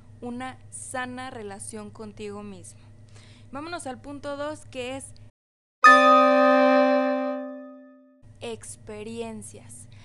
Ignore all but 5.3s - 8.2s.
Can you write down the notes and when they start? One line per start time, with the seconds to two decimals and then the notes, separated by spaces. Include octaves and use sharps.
5.84 C4 D5 D#6 A6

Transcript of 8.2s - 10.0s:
experiencias.